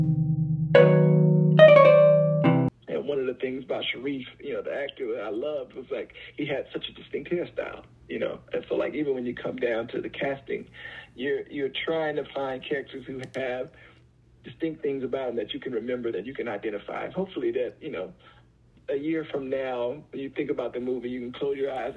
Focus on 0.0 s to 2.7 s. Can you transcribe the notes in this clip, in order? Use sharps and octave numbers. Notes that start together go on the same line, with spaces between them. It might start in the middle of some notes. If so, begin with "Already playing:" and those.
Already playing: E2 C3 D#3
D#2 D#3 F#3 B4 C#5
D#5
D5
C#5
C5 D5
C3 E3